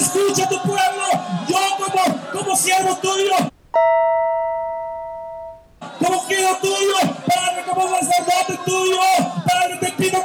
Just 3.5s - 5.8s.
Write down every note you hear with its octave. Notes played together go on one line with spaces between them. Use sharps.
E5 A#5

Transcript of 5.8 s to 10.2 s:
como hijo tuyo, Padre, como sacerdote tuyo. Padre, te pido